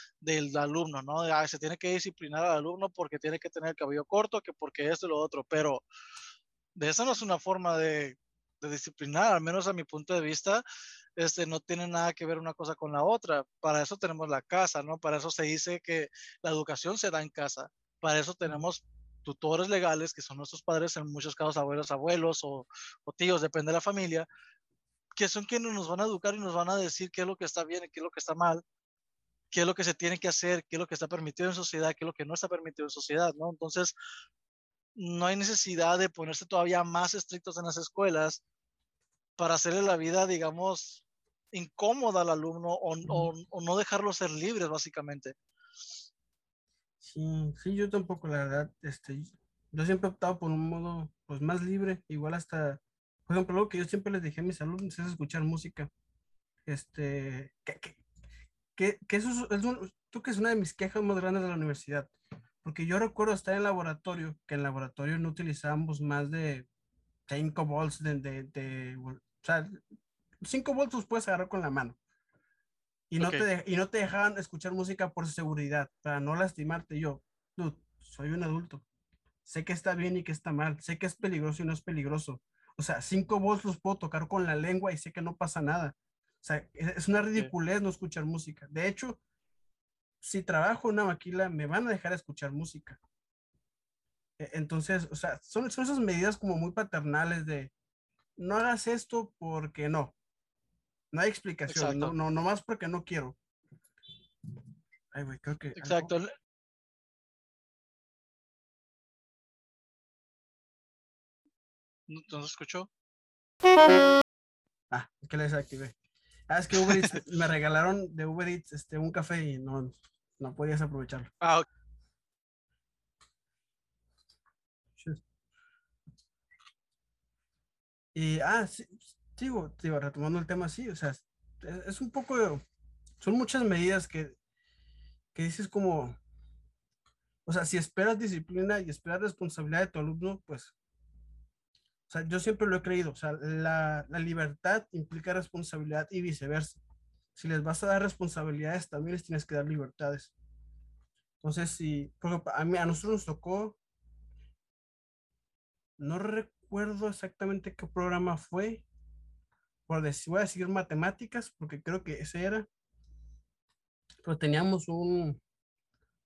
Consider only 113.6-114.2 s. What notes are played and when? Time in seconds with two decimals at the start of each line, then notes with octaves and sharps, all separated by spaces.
113.65 F#4
113.77 D#4
113.88 F#3 C#4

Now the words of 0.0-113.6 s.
del alumno, ¿no? Ah, se tiene que disciplinar al alumno porque tiene que tener el cabello corto, que porque esto y lo otro, pero de eso no es una forma de, de disciplinar, al menos a mi punto de vista, este, no tiene nada que ver una cosa con la otra. Para eso tenemos la casa, ¿no? Para eso se dice que la educación se da en casa. Para eso tenemos tutores legales, que son nuestros padres, en muchos casos abuelos, abuelos o, tíos, depende de la familia, que son quienes nos van a educar y nos van a decir qué es lo que está bien y qué es lo que está mal. qué es lo que se tiene que hacer, qué es lo que está permitido en sociedad, qué es lo que no está permitido en sociedad, ¿no? Entonces, no hay necesidad de ponerse todavía más estrictos en las escuelas para hacerle la vida, digamos, incómoda al alumno o, o, no dejarlo ser libres, básicamente. Sí, sí, yo tampoco, la verdad, este, yo siempre he optado por un modo, pues, más libre, igual hasta, por ejemplo, lo que yo siempre les dije a mis alumnos es escuchar música, este, que, que, eso es, un, que es una de mis quejas más grandes de la universidad, porque yo recuerdo estar en laboratorio, que en laboratorio no utilizábamos más de 5 volts de, de, de, o sea, 5 volts los puedes agarrar con la mano. Y no, te, y no te dejaban escuchar música por seguridad, para no lastimarte. Yo, dude, soy un adulto. Sé que está bien y que está mal. Sé que es peligroso y no es peligroso. O sea, 5 volts los puedo tocar con la lengua y sé que no pasa nada. O sea, es una ridiculez no escuchar música. De hecho, si trabajo en una maquila, me van a dejar escuchar música. E, entonces, o sea, son, son esas medidas como muy paternales de no hagas esto porque no. No hay explicación, no, no, no más porque no quiero. Ay, güey, creo que. Exacto. ¿No, se escuchó?